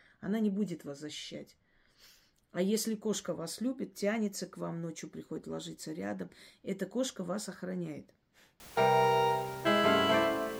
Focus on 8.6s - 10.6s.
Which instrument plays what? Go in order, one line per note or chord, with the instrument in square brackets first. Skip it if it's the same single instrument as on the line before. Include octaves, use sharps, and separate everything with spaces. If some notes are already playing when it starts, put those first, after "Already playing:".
[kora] C3 G3 [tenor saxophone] A#4 [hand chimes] B4 E5 G5
[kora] G#3 C5 [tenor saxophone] E4 [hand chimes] D#5 F#6 G#6
[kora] G2 A3 F5 [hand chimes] C#4 F#5 C6
[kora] A3 C5 D5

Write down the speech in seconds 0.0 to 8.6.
она не будет вас защищать. А если кошка вас любит, тянется к вам ночью, приходит ложиться рядом, эта кошка вас охраняет.